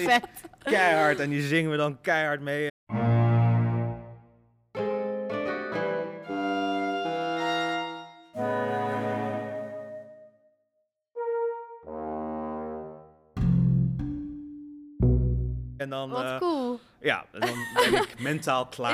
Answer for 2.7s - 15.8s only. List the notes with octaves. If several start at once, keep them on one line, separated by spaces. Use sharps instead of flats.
A#1 A#2
G#3 C4 A4
A3 D4 D5
F#4 G4 D#5
E3 G3 E4
G2 F5
E3
F5 A#5
A2 C#3 B3 D#5
A#4
D#2
C2 F3
D4
B1 B2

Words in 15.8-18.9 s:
En dan, Wat cool. Ja, dan ben ik mentaal klaar.